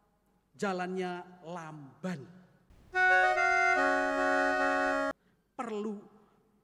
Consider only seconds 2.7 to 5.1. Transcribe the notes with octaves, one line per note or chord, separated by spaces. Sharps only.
F#4 F#5
C#5
D#5
F#4 F5
C#4 D#5
F#4
C#4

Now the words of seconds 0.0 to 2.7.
jalannya lamban.